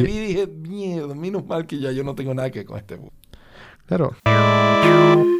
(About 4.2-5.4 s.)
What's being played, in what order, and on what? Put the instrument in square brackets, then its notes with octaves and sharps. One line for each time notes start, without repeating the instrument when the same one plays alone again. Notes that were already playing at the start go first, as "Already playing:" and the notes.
[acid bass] A2 [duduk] G#3 [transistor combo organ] E4 D5
[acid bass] D#3 [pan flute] F4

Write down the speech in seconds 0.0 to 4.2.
y- vi dije, mierda, menos mal que ya yo no tengo nada que ver con este. Claro,